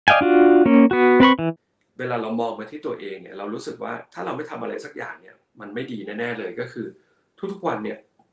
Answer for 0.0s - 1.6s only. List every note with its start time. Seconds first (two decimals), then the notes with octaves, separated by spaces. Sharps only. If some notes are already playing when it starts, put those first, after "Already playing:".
0.08 D5 D#5 F5 G5 G#5
0.21 D4 F4 F#4
0.66 A#3 C#4
0.91 B3 F#4
1.20 C4 B4 B5 C#6
1.39 E3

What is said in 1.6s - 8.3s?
เวลาเรามองมาที่ตัวเองเนี่ยเรารู้สึกว่าถ้าเราไม่ทำอะไรสักอย่างเนี่ยมันไม่ดีแน่ๆเลยก็คือทุกๆวันเนี่ย